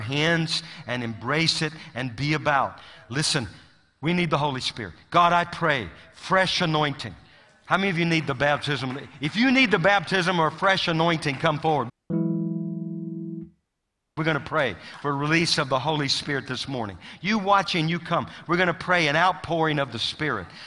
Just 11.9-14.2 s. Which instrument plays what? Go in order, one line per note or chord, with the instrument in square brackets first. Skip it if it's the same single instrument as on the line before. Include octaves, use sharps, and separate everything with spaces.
[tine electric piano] E3 F#3 G#3 E4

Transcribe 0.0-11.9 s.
hands and embrace it and be about. Listen, we need the Holy Spirit. God, I pray, fresh anointing. How many of you need the baptism? If you need the baptism or fresh anointing, come forward.